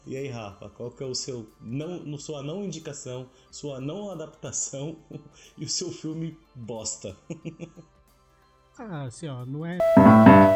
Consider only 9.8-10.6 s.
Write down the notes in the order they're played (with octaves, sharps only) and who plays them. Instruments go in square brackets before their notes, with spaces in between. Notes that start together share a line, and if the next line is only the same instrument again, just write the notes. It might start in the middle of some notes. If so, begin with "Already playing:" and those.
Already playing: [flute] E5
[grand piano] G2
A2
G2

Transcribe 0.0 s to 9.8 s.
E aí, Rafa, qual que é o seu não, sua não indicação, sua não adaptação e o seu filme bosta? ah, assim, ó, não é